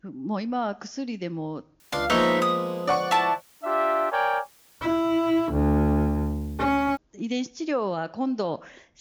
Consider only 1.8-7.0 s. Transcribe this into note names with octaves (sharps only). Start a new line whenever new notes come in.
C#2 D4 F5 C6
F3 G#3 A#3 B3 D#4 C#5 E5
D#6
D5 F#5 C#6
E4 A5
D4 F4 G4 E5
A#4 C#5 D5 G5 G#5
E4
D2
C#4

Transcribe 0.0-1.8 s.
もう今は薬でも、